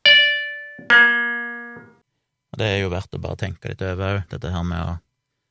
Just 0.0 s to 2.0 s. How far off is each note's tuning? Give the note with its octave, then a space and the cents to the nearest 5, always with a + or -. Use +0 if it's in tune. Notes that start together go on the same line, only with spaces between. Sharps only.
D5 -10
A#3 +30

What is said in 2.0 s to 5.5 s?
Og det er jo verdt å bare tenke litt over òg, dette her med å